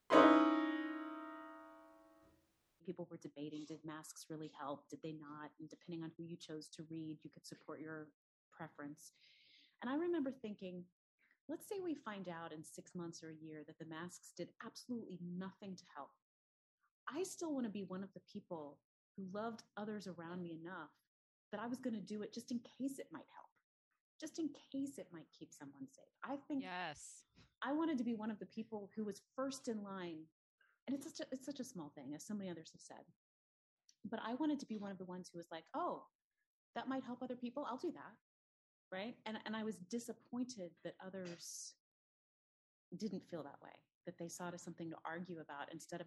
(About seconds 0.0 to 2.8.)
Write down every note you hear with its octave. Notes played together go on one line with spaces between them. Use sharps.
C#4 D#4 E4 B4 C6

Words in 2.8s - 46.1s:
People were debating: did masks really help? Did they not? And depending on who you chose to read, you could support your preference. And I remember thinking, let's say we find out in six months or a year that the masks did absolutely nothing to help. I still want to be one of the people who loved others around me enough that I was going to do it just in case it might help, just in case it might keep someone safe. I think yes, I wanted to be one of the people who was first in line. And it's such a, it's such a small thing, as so many others have said. But I wanted to be one of the ones who was like, oh, that might help other people. I'll do that right and and i was disappointed that others didn't feel that way that they saw it as something to argue about instead of